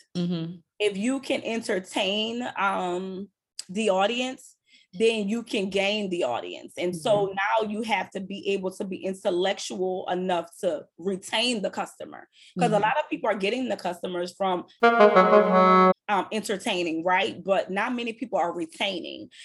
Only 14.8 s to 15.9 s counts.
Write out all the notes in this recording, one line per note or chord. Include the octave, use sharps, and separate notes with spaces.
A#3
G#3
F#3
G#3
F#3